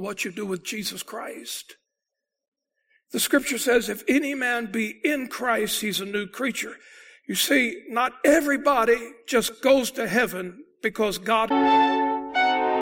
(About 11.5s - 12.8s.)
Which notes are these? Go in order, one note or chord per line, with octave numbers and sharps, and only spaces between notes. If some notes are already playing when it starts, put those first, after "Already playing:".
Already playing: C#4 F#4 A4
A5
C4 D#4 F#4 A4 F#5